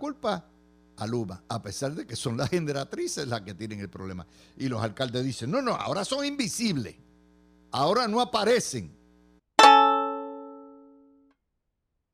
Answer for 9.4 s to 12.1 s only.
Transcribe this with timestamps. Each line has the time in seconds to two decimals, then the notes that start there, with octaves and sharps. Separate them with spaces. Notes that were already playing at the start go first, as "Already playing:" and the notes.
9.59 C#4 A4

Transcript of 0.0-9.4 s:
culpa? A a pesar de que son las generatrices las que tienen el problema. Y los alcaldes dicen, no, no, ahora son invisibles, ahora no aparecen,